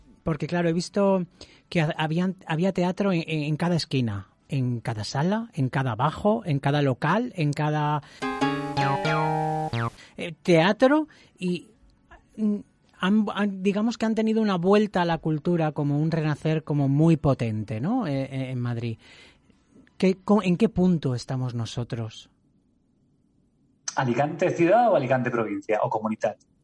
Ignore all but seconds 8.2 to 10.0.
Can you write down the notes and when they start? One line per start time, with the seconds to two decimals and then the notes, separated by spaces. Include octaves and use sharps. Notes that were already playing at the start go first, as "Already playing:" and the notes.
8.22 C4 G#4
8.41 D3 C#4 G#4
8.77 C#3 G3 G#5
9.05 D#3 A#4 E5 G#5
9.73 A#2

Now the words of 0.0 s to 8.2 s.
porque claro he visto que ha- habían, había teatro en, en cada esquina en cada sala en cada bajo en cada local en cada